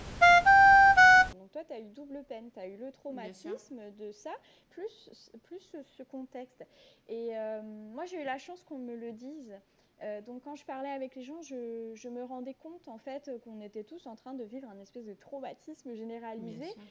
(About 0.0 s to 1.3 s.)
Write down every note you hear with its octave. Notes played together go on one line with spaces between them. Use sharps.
F5
G5
F#5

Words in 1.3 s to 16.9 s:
Donc toi, tu as eu double peine, tu as eu le traumatisme de ça, plus, plus ce contexte. Et euh, moi, j'ai eu la chance qu'on me le dise. Euh, donc quand je parlais avec les gens, je, me rendais compte en fait qu'on était tous en train de vivre un espèce de traumatisme généralisé.